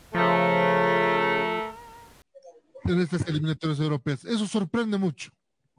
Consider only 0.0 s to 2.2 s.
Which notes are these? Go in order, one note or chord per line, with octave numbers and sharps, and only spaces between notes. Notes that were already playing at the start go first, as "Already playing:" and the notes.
C#3 F3 A3 A#4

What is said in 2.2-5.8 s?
En estas eliminatorias europeas. Eso sorprende mucho.